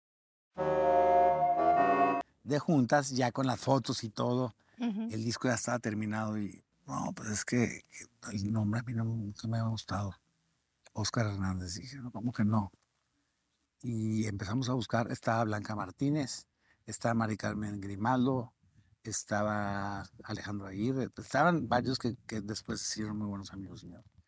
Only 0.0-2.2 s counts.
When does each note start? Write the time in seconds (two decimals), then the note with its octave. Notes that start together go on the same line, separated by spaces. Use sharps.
0.57 D#2 F#3
0.82 F5
1.57 E2 E3 F5
1.76 G2 C#3 F#4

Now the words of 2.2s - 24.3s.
de juntas, ya con las fotos y todo. El disco ya estaba terminado y no, pues es que el nombre a mí no, me ha gustado. Oscar Hernández, dije, no, ¿cómo que no? Y empezamos a buscar, estaba Blanca Martínez, estaba Mari Carmen Grimaldo, estaba Alejandro Aguirre, estaban varios que, que después hicieron muy buenos amigos míos.